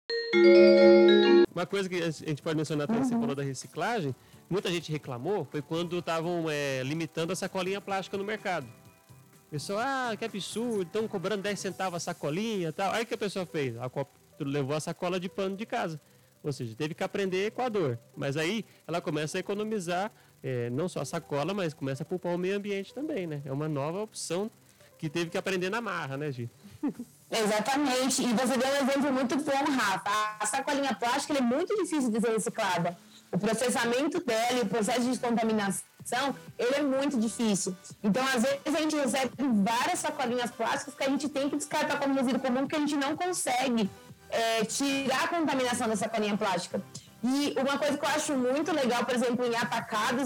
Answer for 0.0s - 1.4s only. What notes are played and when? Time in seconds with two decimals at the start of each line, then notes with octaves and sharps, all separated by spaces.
0.10 A#4
0.33 G#3 F4 A#4
0.44 C#5
0.55 D#5
0.67 C#5
0.77 G#3 F4 A#4
1.08 G#4
1.23 A#3 C#4 F4 A#4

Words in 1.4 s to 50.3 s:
Uma coisa que a gente pode mencionar também, você falou da reciclagem, muita gente reclamou foi quando estavam é, limitando a sacolinha plástica no mercado. O pessoal, ah, que absurdo, estão cobrando 10 centavos a sacolinha e tal. Aí o que a pessoa fez? A levou a sacola de pano de casa. Ou seja, teve que aprender Equador. Mas aí ela começa a economizar é, não só a sacola, mas começa a poupar o meio ambiente também, né? É uma nova opção que teve que aprender na marra, né, Gi? Exatamente. E você deu um exemplo muito bom, Rafa. A sacolinha plástica é muito difícil de ser reciclada o processamento dela e o processo de descontaminação, ele é muito difícil. Então, às vezes, a gente recebe várias sacolinhas plásticas que a gente tem que descartar como resíduo comum, porque a gente não consegue é, tirar a contaminação da sacolinha plástica. E uma coisa que eu acho muito legal, por exemplo, em atacados,